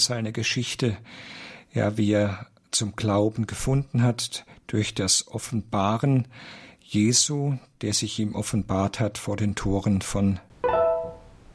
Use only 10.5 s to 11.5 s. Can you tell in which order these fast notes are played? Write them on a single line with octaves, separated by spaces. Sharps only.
B4 A5 E5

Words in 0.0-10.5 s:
seine Geschichte, ja, wie er zum Glauben gefunden hat durch das Offenbaren Jesu, der sich ihm offenbart hat vor den Toren von